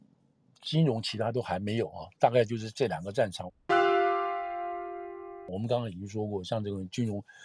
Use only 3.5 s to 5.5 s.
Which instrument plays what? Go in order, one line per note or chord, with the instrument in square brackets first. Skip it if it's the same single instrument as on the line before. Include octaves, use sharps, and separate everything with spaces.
[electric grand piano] F4 G4 F5 D6 E6 F#6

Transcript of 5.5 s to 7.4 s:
我们刚刚已经说过，像这个金融